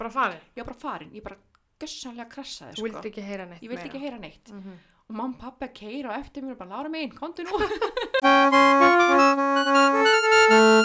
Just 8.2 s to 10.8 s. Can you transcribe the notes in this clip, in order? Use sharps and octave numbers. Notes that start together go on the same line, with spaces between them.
C#4 G5
C#4 C6
F4 C#6
D6
C#4
E6
C#4
F#6
C#4
F6
A4
F#6
F6
A4
F6
A3 F6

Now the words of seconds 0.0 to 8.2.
Bara. Ég var bara farin, ég bara gössanlega krassaði, sko. vildi ekki heyra neitt Ég vildi ekki heyra neitt Mm -hmm. og mamma og pappi að keira á eftir mér og bara Lára mín, komdu nú